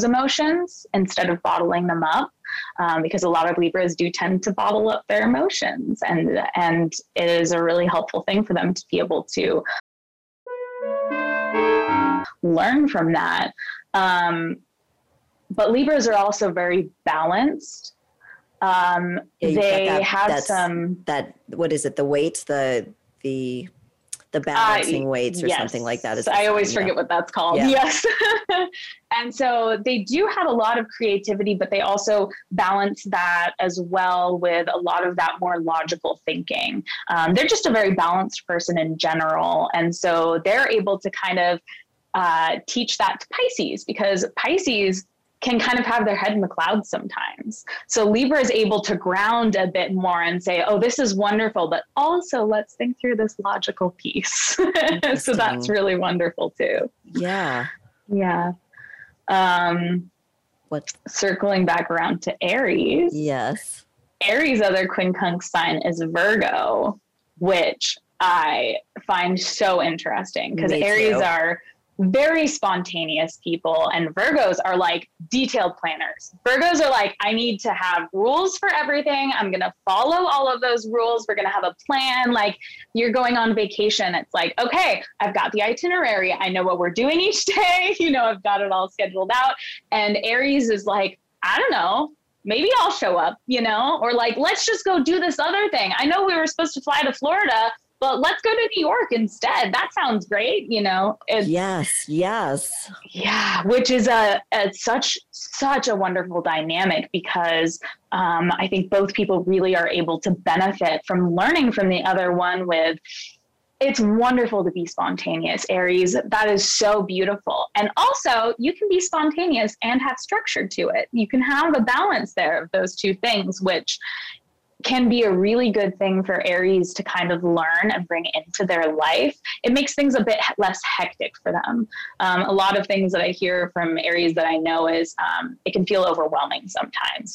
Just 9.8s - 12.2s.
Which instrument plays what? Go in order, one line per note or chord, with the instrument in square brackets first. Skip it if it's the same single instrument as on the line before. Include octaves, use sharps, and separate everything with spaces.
[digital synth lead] B4
[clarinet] A3 [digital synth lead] C#5
[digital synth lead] D4 [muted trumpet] C5
[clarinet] D#4 [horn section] G#4 E5 G5 [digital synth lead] A4 [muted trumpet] C#5
[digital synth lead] F#2 [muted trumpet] C#4 [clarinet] D#4